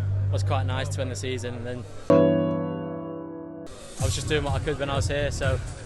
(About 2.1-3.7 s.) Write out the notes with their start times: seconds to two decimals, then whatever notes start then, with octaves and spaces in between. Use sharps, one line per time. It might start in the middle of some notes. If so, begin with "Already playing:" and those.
Already playing: G2 E3 B3 E4 C#5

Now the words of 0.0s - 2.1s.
was quite nice to end the season. And then